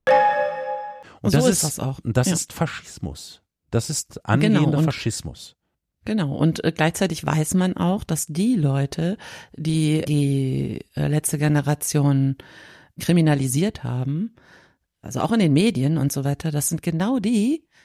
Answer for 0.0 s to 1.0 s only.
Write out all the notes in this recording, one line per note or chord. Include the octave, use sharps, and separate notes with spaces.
C5 D5 G#5